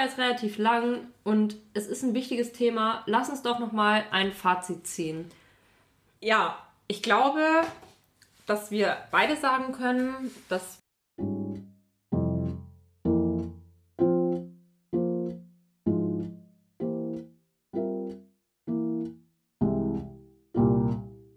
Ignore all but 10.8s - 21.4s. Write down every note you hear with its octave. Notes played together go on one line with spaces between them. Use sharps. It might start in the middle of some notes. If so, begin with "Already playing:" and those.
G#2 G3 C#4 F4
F2 C3 E3 G3
F2 E3 A#3 E4 A#4
F3 C4 F4 C5
F3 A#3 F4 C5
G#2 F3 G#3 E4
E3 A#3 E4 G4 C5
G3 C4 F4 A#4 E5
E3 A#3 E4
C2 C3 E3 G#3
C2 A#2 G3 A#3 F4